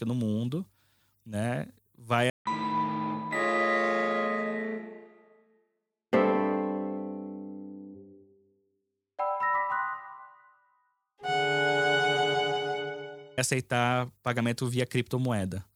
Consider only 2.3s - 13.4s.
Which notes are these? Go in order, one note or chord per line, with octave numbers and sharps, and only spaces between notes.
A2 D#3 B5
A3 F4 G#4 C#5 D#5 B6
G2 C4 A4 E5
D5 F#5 G5 B5 E6
B5 E6 A#6
B5 D6 B6
G5 C6 D#6 F#6
D3 G#4 F#5